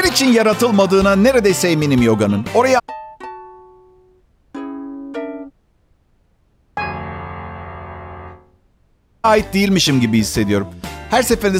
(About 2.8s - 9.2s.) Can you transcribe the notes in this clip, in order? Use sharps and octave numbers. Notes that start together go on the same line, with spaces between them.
D#5 A5
F#4 A5
C#4 E4 G#4 C#5
D4 A#4 E5
F1 D2 G#5